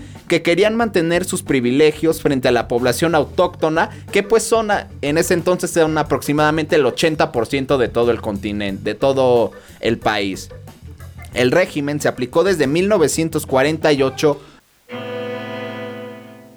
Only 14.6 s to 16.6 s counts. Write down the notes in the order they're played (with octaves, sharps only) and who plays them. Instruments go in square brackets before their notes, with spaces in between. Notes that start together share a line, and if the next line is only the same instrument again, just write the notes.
[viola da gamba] A2 C3 B3 [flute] B4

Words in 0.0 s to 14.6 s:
que querían mantener sus privilegios frente a la población autóctona, que pues son en ese entonces eran aproximadamente el 80% de todo el continente, de todo el país. El régimen se aplicó desde 1948